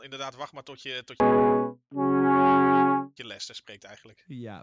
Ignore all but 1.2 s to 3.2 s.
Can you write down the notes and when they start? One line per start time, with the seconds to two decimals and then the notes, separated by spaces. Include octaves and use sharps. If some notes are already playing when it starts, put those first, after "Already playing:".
Already playing: B2 G#3 C#4 G#4 B4
1.94 C#3 F#3 C#4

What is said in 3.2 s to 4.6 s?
je Lester spreekt eigenlijk. Ja,